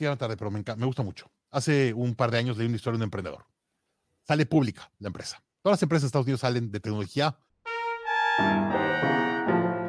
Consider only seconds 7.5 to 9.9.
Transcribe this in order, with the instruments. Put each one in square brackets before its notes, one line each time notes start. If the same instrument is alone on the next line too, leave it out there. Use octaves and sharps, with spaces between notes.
[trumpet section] A#4
A#4 G#5 A5
[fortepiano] E2 G2
[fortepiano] D#2 G4 C5 [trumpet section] F#5 G5 A#5
[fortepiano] C#3 E3 B3
A2 F3